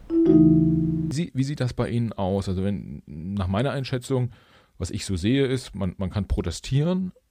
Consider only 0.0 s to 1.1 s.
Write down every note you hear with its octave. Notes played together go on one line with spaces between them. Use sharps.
E4
D#2 C#3 E3 A3 D#4 F#4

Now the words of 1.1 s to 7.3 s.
sie, wie sieht das bei Ihnen aus? Also wenn nach meiner Einschätzung, was ich so sehe, ist, man, man kann protestieren,